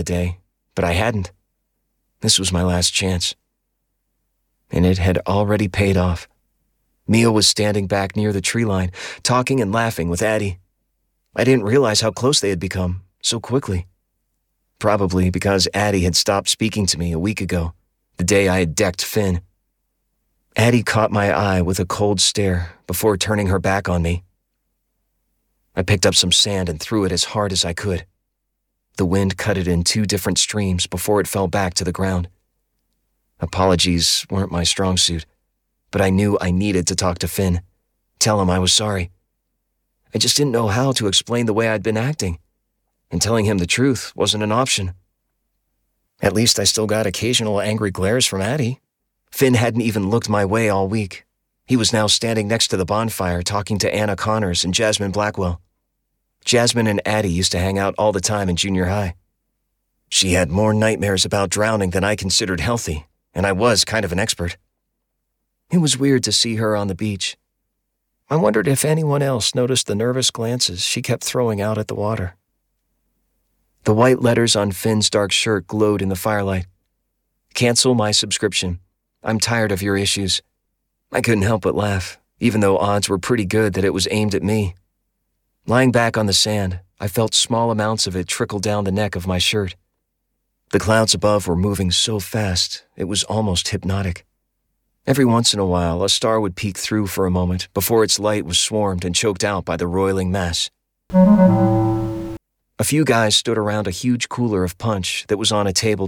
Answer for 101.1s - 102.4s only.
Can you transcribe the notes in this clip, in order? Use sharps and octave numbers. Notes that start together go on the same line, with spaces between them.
F#3
G#3
F#3
A2